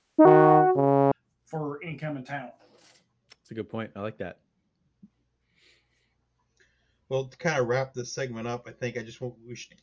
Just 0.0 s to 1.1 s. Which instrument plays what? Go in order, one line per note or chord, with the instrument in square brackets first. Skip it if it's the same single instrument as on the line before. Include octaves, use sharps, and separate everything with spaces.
[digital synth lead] D#4
[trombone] D#3 [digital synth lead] F#4
[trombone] C#3